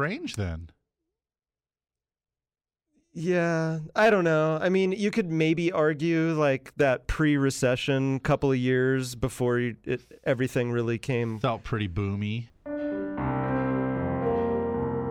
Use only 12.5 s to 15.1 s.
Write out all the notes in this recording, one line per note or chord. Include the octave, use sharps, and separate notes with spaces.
D4
G3
C2
C4
G3
F2
A#3
G3
C2